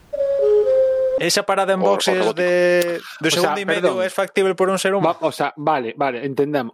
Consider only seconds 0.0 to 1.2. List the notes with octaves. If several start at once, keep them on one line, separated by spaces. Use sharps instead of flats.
D5
C#5
G#4
C5